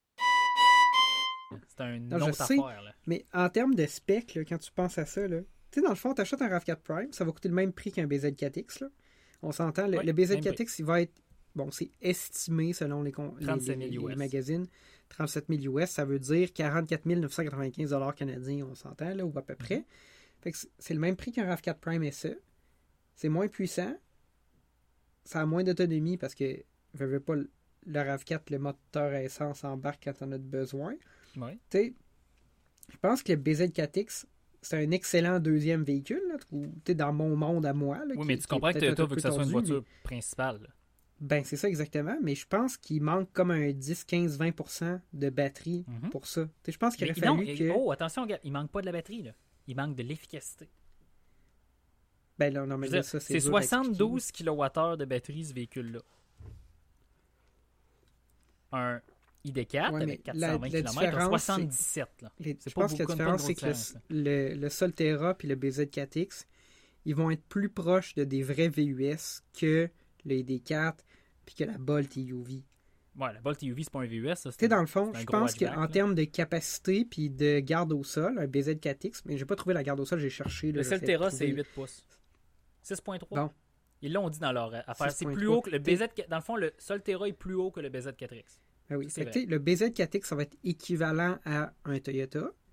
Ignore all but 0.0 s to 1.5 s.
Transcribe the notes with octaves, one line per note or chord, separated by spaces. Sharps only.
B5
B5
C6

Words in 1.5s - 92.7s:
là. C'est une Non, autre sais. affaire. Là. Mais en termes de spec, là, quand tu penses à ça, là, tu sais, dans le fond, tu achètes un RAV4 Prime, ça va coûter le même prix qu'un BZ4X. Là. On s'entend, le, Oui, le même BZ4X, il va être, bon, c'est estimé selon les, con- les, 37 les- 000 les US. magazines, 37 000 US, ça veut dire 44 995 canadiens, on s'entend, là, ou à peu près. Mhm. Que c'est- c'est le même prix qu'un RAV4 Prime SE. C'est moins puissant, ça a moins d'autonomie parce que, veux pas, le le RAV4, le moteur à essence embarque quand on a besoin Ouais. tu je pense que le BZ4X, c'est un excellent deuxième véhicule, là, sais, dans mon monde à moi. là, Oui, qui- mais tu comprends que Toyota veut que ça soit une voiture principale. là. Ben, c'est ça exactement, mais je pense qu'il manque comme un 10, 15, 20% de batterie Mhm. pour ça. Je pense qu'il Mais aurait fallu que... oh, attention, il manque pas de la batterie. Là. Il manque de l'efficacité. Ben là, non, mais dire, ça, C'est dur à expliquer. 72 kWh de batterie, ce véhicule-là. Un ID4 Ouais, avec la- 420 la km, différence, 77. Là. Les- je pas pense que la différence, c'est que le, le, le Solterra puis le BZ4X, ils vont être plus proches de des vrais VUS que le ID4 puis que la Bolt EUV. Ouais, la Bolt EUV, c'est pas un VUS. Ça, Tu sais, dans le fond, je pense qu'en termes de capacité puis de garde au sol, un BZ4X, mais j'ai pas trouvé la garde au sol, j'ai cherché. là, Le Solterra, c'est trouver. 8 pouces. 6.3. Bon. Ils l'ont dit dans leur affaire. C'est 6.3. plus haut que le BZ. Dans le fond, le Solterra est plus haut que le BZ4X. Ah oui. C'est Fait que, tu sais, le BZ4X, ça va être équivalent à un Toyota